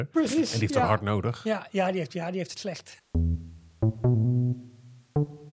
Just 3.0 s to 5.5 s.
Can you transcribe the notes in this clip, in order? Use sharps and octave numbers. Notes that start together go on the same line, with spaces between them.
E2
A2
B2
A2
B2
D3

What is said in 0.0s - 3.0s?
Precies. En die heeft ja. dat hard nodig. Ja, ja, die heeft, ja, die heeft het slecht.